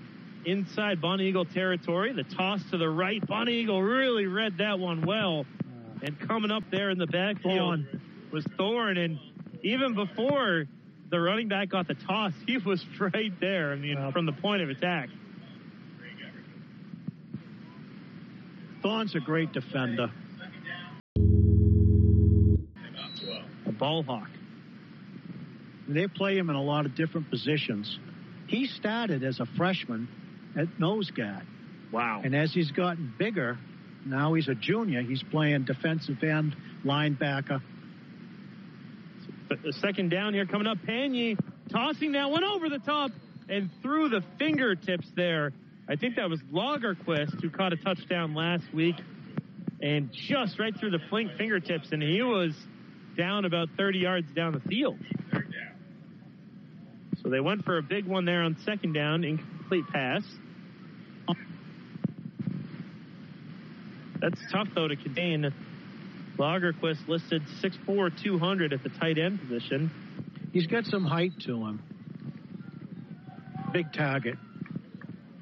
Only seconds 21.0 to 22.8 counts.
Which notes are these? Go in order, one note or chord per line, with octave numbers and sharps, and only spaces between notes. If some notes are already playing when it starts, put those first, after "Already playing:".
E2 G#2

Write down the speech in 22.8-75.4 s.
A ball hawk. They play him in a lot of different positions. He started as a freshman at nose guard. Wow. And as he's gotten bigger, now he's a junior, he's playing defensive end, linebacker, But the second down here coming up. Panyi tossing that one over the top and through the fingertips there. I think that was Lagerquist who caught a touchdown last week and just right through the fling fingertips, and he was down about 30 yards down the field. So they went for a big one there on second down, incomplete pass. That's tough though to contain. Lagerquist listed 6'4", 200 at the tight end position. He's got some height to him. Big target.